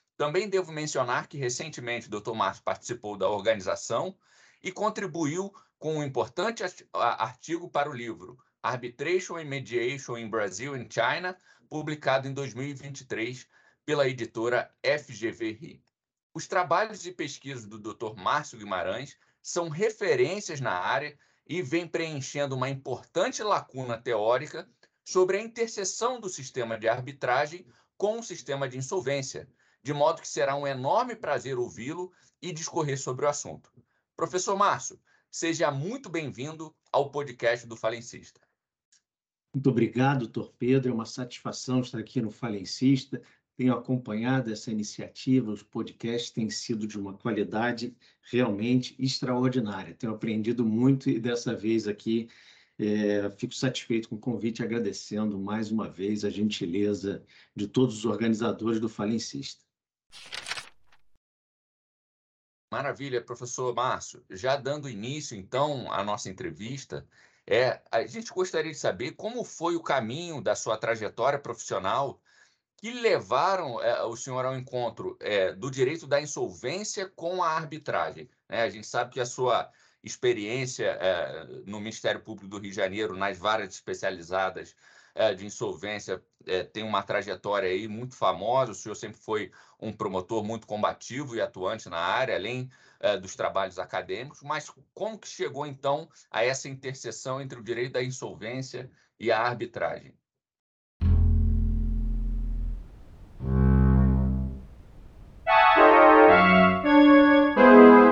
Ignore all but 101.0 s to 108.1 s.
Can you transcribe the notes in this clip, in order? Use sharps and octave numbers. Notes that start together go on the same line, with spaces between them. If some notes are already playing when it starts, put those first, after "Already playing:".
E1 A3
C2
E5 F#5 G#5 A5 C#6 D#6
D#4 F4 G4 A4 C#5 D#5
F#2 E5 F5 C#6
D4 C#5 G#6
G#3 B3 E4 G#4 C5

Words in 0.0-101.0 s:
Também devo mencionar que recentemente o Dr. Márcio participou da organização e contribuiu com um importante artigo para o livro Arbitration and Mediation in Brazil and China, publicado em 2023 pela editora FGV Os trabalhos de pesquisa do Dr. Márcio Guimarães são referências na área e vêm preenchendo uma importante lacuna teórica sobre a interseção do sistema de arbitragem com o sistema de insolvência, de modo que será um enorme prazer ouvi-lo e discorrer sobre o assunto. Professor Márcio, seja muito bem-vindo ao podcast do Falencista. Muito obrigado, doutor Pedro. É uma satisfação estar aqui no Falencista. Tenho acompanhado essa iniciativa, os podcasts têm sido de uma qualidade realmente extraordinária. Tenho aprendido muito e dessa vez aqui é, fico satisfeito com o convite, agradecendo mais uma vez a gentileza de todos os organizadores do Falencista. Maravilha, professor Márcio. Já dando início, então, à nossa entrevista, é, a gente gostaria de saber como foi o caminho da sua trajetória profissional que levaram é, o senhor ao encontro é, do direito da insolvência com a arbitragem. Né? A gente sabe que a sua experiência é, no Ministério Público do Rio de Janeiro, nas varas especializadas é, de insolvência, é, tem uma trajetória aí muito famosa. O senhor sempre foi um promotor muito combativo e atuante na área, além é, dos trabalhos acadêmicos. Mas como que chegou, então, a essa interseção entre o direito da insolvência e a arbitragem?